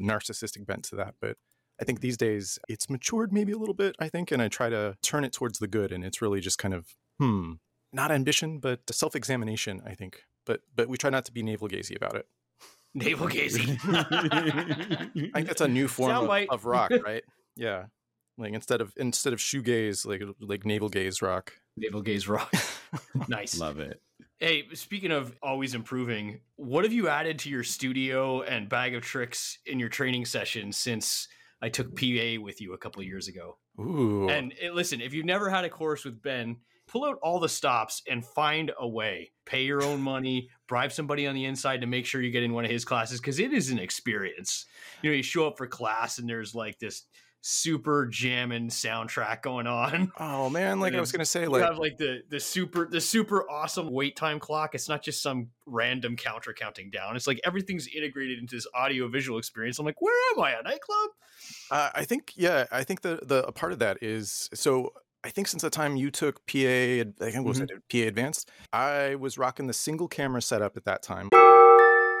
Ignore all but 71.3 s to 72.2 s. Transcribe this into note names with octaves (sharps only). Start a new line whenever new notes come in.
F#4 A#4 G5 D6 E6 C#7
A6